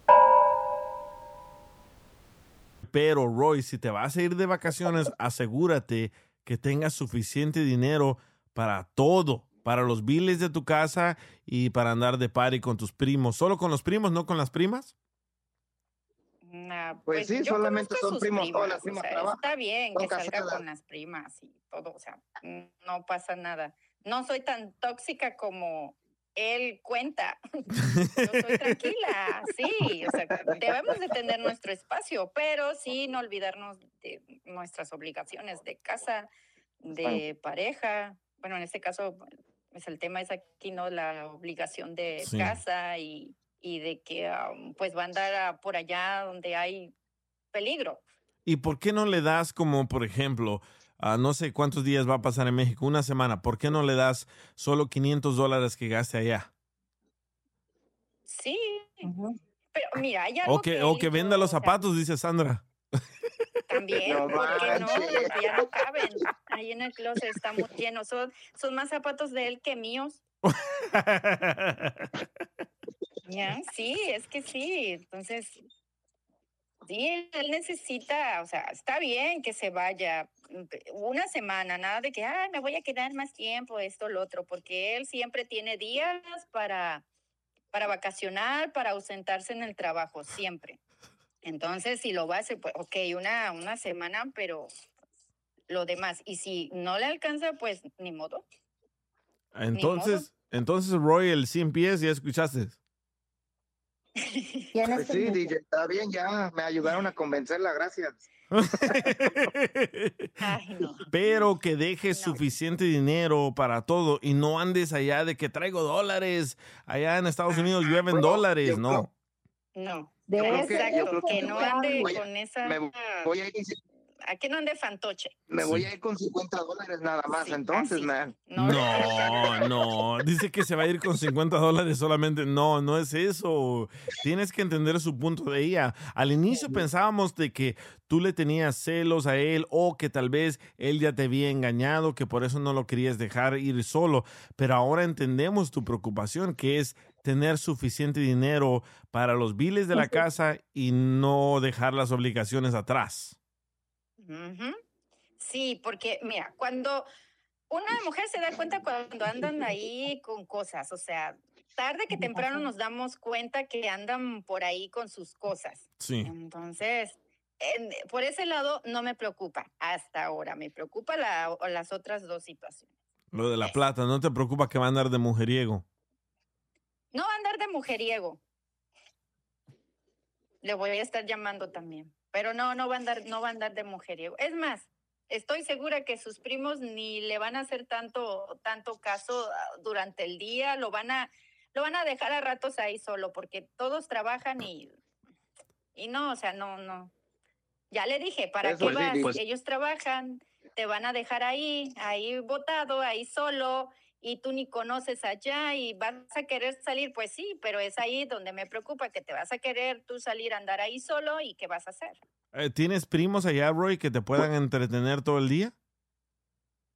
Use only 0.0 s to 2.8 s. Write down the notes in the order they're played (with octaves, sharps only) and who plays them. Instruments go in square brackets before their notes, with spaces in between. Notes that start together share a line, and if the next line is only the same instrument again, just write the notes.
[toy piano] C5 D5 G#5 A#5 B5